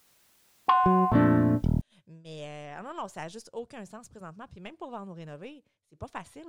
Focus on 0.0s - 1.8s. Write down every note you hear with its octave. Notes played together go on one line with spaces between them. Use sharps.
F#5 C6
F#3
F2 A#2 F3 A3 D4
D#1